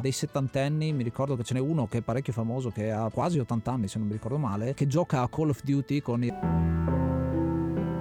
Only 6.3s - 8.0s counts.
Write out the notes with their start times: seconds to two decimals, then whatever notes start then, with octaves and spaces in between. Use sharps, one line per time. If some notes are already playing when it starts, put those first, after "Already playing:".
Already playing: G3 F#4
6.43 E2
6.88 C3
7.33 E3
7.77 G3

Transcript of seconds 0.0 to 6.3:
dei settantenni, mi ricordo che ce n'è uno che è parecchio famoso, che ha quasi 80 anni se non mi ricordo male, che gioca a Call of Duty con i